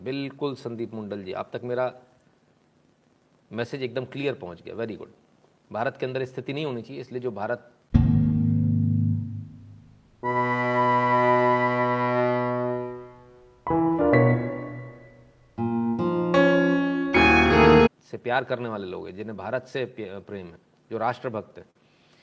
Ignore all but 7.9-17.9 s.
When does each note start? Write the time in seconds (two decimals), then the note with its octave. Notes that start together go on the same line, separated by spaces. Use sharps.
7.94 G#2 C3 D#3 A#3
10.25 B2 B5
13.67 E3 B5
13.99 D4 F4 A#4
14.12 B2 C#5 B6
15.58 A#2
15.99 F3 D#4
16.34 C#4
17.14 D#1 E4 F#4 G#5 C#7
17.49 C3 D#3 E3 A3 A#3 G#4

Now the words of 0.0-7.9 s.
बिल्कुल संदीप मुंडल जी, आप तक मेरा मैसेज एकदम clear पहुँच गया। Very good Bharat के अंदर स्थिति नहीं होनी चाहिए, इसलिए जो भारत